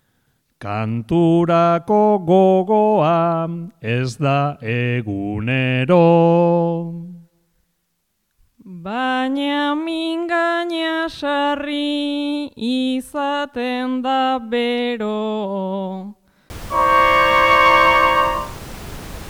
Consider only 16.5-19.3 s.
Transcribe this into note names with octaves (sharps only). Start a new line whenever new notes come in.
E4 C5 D5 A#5 C6 C#6